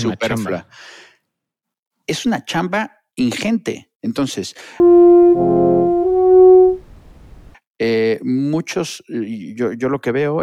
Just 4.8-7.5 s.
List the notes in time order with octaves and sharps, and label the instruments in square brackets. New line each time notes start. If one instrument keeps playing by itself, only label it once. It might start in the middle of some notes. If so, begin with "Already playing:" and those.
Already playing: [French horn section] F4
F2 C3 F3 G#3 F4
F#4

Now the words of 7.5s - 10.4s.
eh, muchos, yo, yo, lo que veo